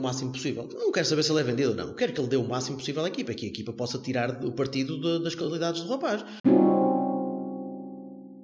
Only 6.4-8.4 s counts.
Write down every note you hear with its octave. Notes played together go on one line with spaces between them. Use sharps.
G3 C4 C#4 D#4 F4 F#4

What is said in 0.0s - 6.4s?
máximo possível. Não quero saber se ele é vendido ou não. Eu quero que ele dê o máximo possível à equipa, que a equipa possa tirar o partido de- das qualidades do rapaz.